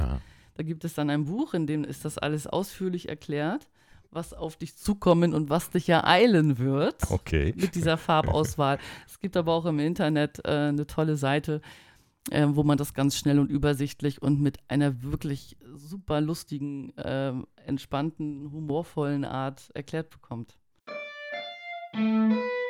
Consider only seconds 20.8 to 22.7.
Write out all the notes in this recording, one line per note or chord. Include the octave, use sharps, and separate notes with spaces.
D5
F5
A3
B4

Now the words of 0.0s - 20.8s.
Ah, Da gibt es dann ein Buch, in dem ist das alles ausführlich erklärt, was auf dich zukommen und was dich ereilen wird okay. mit dieser Farbauswahl. es gibt aber auch im Internet äh, eine tolle Seite, äh, wo man das ganz schnell und übersichtlich und mit einer wirklich super lustigen, äh, entspannten, humorvollen Art erklärt bekommt.